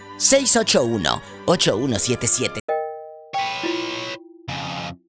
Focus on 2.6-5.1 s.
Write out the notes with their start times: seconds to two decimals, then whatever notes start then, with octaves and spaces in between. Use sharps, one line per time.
2.68 A#4 D#5 G5
3.34 B4 C#5 G5
3.63 E4 F4
4.49 F2 C#3